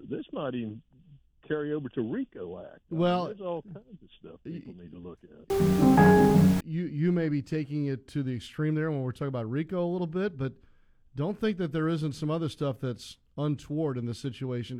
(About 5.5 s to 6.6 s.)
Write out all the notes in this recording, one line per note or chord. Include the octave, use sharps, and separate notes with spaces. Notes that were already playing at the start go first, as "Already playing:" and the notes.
Already playing: G4
F#2
D3 G3 C4
F#2 G#4 G#5
D3 G3 C4
F#2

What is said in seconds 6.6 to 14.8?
You you may be taking it to the extreme there when we're talking about Rico a little bit, but don't think that there isn't some other stuff that's untoward in this situation.